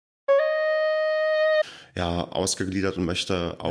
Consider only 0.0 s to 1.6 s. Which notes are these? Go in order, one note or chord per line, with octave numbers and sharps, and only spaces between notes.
C#5
D#5